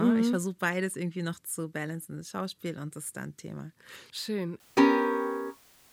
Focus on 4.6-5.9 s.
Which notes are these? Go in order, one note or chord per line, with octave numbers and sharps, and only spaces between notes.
B3 C#4 G4 A#4